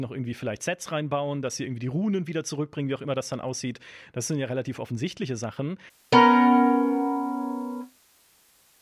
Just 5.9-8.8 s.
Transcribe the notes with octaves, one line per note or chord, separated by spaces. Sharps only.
B3 C#4 A#4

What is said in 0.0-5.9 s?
noch irgendwie vielleicht Sets reinbauen, dass sie irgendwie die Runen wieder zurückbringen, wie auch immer das dann aussieht, das sind ja relativ offensichtliche Sachen.